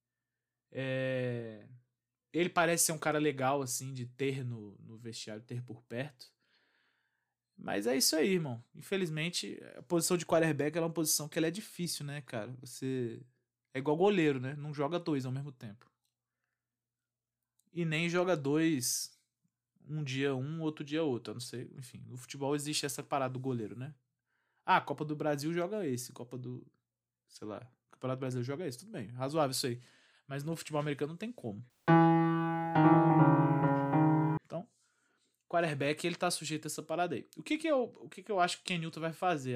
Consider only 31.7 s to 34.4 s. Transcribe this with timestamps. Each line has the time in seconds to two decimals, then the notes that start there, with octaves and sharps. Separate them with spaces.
31.88 E3
32.75 D#3
32.84 E3
32.93 D#3
33.10 D#3
33.19 C#3
33.63 C#3
33.93 D#3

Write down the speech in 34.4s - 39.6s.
Então, quarterback, ele tá sujeito a essa parada aí. O que que eu, o que que eu acho que o Ken Newton vai fazer